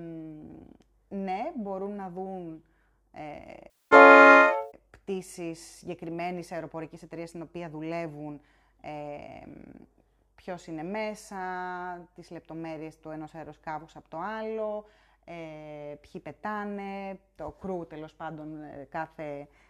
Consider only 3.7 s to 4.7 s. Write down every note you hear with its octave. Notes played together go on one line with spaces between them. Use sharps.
C#4 F4 A4 C#5 D#5 F5